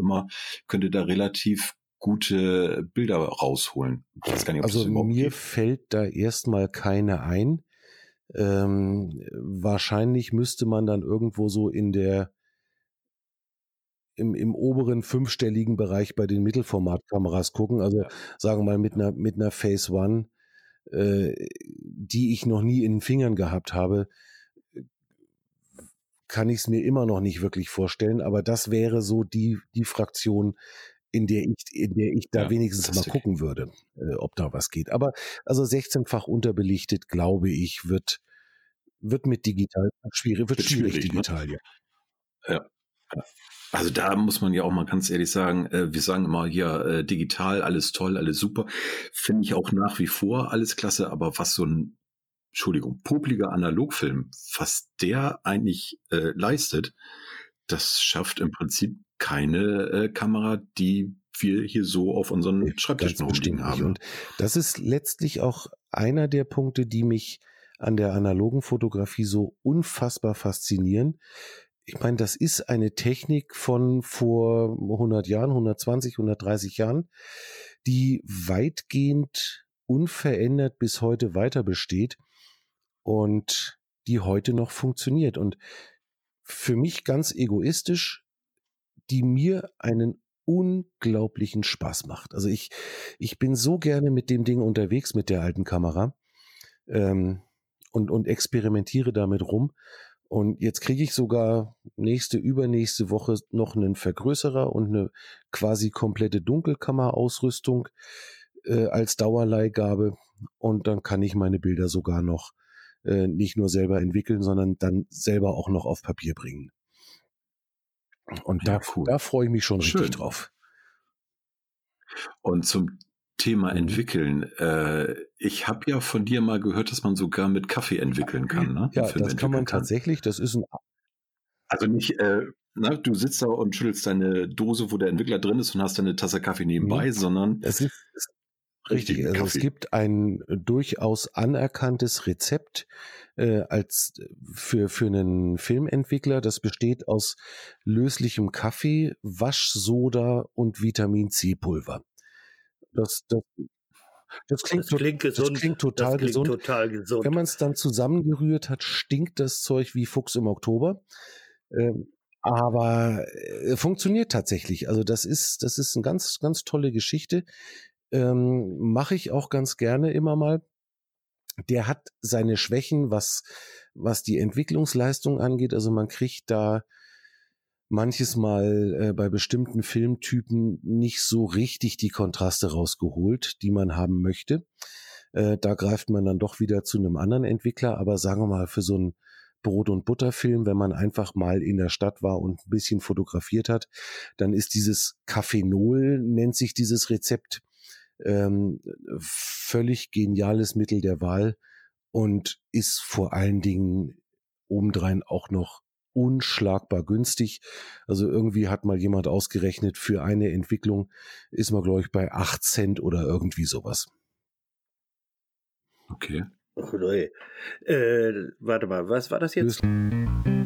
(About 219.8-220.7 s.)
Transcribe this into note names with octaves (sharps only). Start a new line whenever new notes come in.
G#2
A#2
A#1
C3 G3